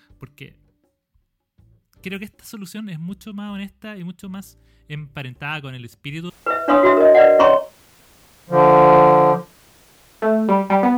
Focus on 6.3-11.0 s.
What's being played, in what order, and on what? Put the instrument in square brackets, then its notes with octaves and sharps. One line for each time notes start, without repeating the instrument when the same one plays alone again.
[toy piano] B4 E5
D4 B4 C#5 F5 C6 D#6
F#4 E5
A#4 D#5
B4 D5 D#5 F#5
C#4 C#5 E5 A#5 C6 C#6
[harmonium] D3 F3
[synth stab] A3
G3
G3
B3